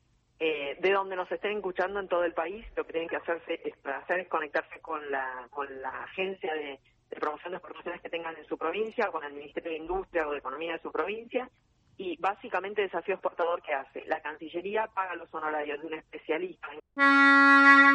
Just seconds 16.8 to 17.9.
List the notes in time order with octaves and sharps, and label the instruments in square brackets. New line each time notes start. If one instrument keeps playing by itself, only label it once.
[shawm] C#4